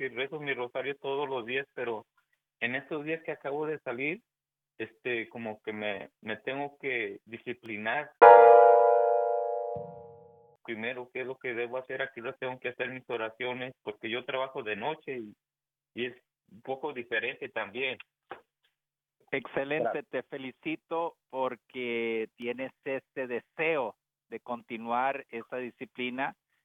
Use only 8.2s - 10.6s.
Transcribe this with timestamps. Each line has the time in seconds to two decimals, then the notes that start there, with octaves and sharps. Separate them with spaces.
8.22 A#4 B4 D5 F5 G#5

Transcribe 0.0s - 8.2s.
y rezo mi rosario todos los días, pero en estos días que acabo de salir, este, como que me, me tengo que disciplinar